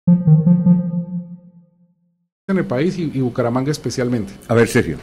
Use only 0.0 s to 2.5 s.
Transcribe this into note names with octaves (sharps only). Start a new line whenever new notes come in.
F3
D#3
F3
F3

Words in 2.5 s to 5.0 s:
en el país y, Bucaramanga especialmente. A ver, Sergio.